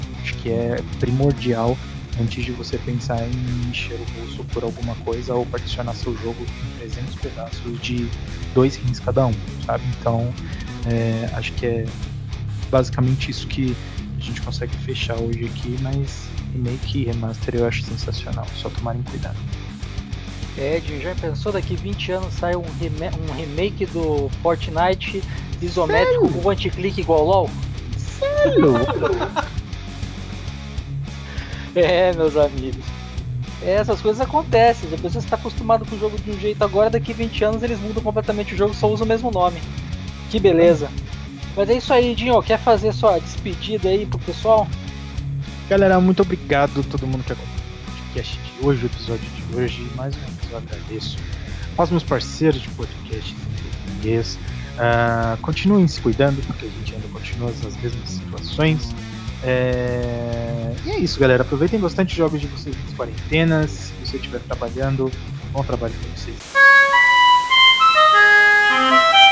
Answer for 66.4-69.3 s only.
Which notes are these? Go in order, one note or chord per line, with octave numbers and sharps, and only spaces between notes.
C#5
B5
C6
E6
D#5
G#4
C4
E5
G5